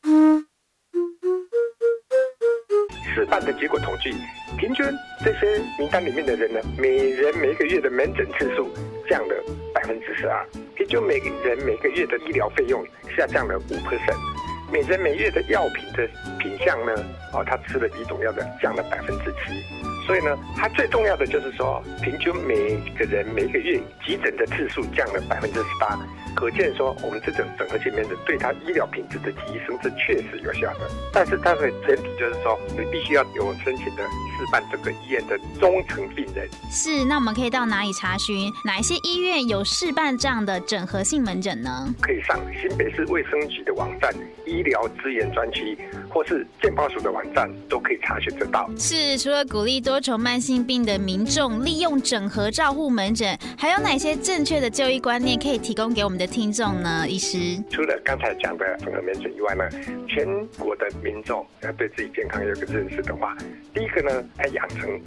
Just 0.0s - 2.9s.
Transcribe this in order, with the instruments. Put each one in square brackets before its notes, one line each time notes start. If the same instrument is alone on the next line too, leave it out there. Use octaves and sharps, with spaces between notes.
[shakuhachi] D#4
F4
F#4
A#4
A#4
C5
A#4
G#4